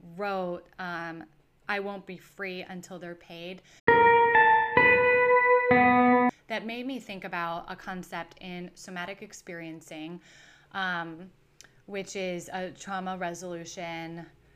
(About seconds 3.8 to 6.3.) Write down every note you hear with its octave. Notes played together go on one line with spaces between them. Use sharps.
A#4
A5
B4
B3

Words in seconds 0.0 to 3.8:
wrote, um, I won't be free until they're paid,